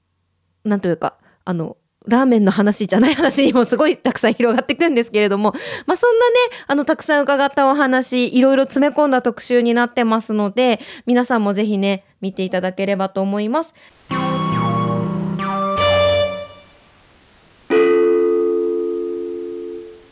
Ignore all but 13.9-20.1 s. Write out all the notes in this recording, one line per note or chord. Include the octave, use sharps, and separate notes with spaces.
E3 G3 C4 C#6
A#2
G3 D6
F#2 A4 D5 F5
C#4 F4 A4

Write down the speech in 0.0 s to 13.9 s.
なんというか、あの、ラーメンの話じゃない話にもすごいたくさん広がっていくんですけれども、まあそんなね、あの、たくさん伺ったお話、いろいろ詰め込んだ特集になってますので、皆さんもぜひね、見ていただければと思います。